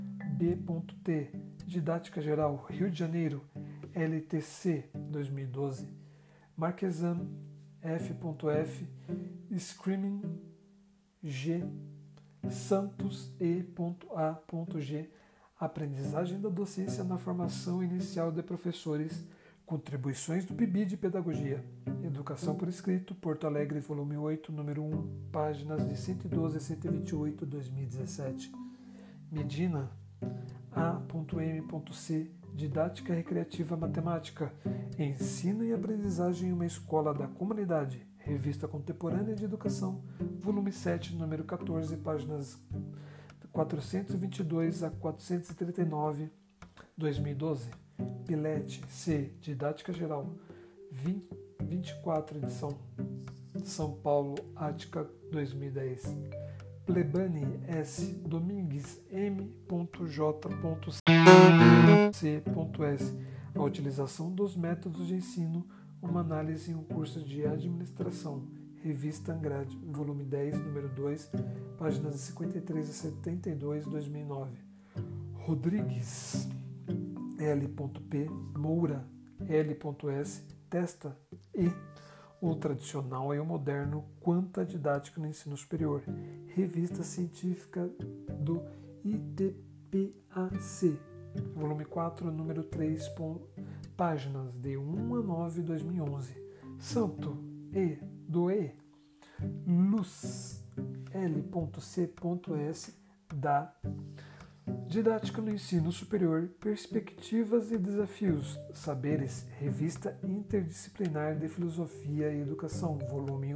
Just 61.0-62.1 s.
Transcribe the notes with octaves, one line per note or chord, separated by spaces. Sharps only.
E3
F#3
A#2
G#3